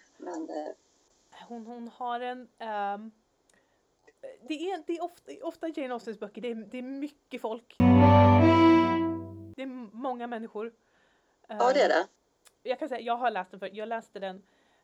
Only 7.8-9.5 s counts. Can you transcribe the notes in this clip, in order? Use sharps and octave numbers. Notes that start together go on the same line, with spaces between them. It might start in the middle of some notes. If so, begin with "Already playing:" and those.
Already playing: G2 F#3 B3
D4
E4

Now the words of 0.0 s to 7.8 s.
Men, eh, hon, hon har en um, det är, det är ofta, ofta Jane Austens böcker, det är, det är mycket folk,